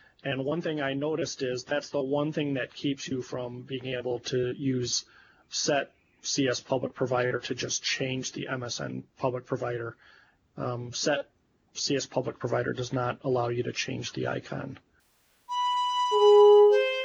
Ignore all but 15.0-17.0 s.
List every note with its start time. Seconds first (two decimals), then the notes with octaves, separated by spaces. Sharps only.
15.49 B5
16.12 G#4
16.70 C5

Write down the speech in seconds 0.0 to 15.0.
and one thing I noticed is that's the one thing that keeps you from being able to use set CS public provider to just change the MSN public provider. Um, set CS public provider does not allow you to change the icon,